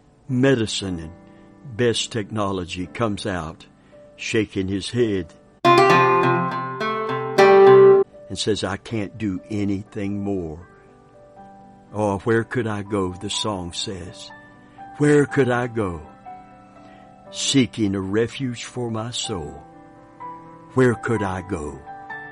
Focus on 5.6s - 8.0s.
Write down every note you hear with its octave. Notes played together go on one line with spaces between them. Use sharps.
C3 F4
G4
C3 F3 F4
C3
C3
A3
C3
G3 A3 G4
C3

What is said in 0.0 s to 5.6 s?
medicine and best technology comes out shaking his head